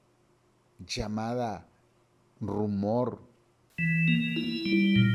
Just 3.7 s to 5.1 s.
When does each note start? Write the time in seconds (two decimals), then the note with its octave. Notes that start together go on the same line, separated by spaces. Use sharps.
3.78 E3
4.08 A#3
4.36 E4
4.66 G3
4.96 A#2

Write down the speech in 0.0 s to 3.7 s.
llamada rumor,